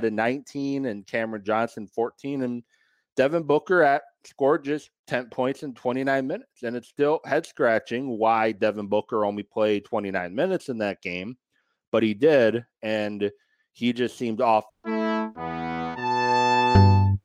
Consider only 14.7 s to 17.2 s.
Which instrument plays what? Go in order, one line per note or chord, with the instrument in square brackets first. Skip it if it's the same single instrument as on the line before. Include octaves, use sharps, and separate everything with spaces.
[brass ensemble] A3 E4
E2 B3
B2 A5
[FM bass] G2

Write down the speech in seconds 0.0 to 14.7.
a 19 and Cameron Johnson 14 and Devin Booker at scored just 10 points in 29 minutes. And it's still head scratching why Devin Booker only played 29 minutes in that game, but he did. And he just seemed off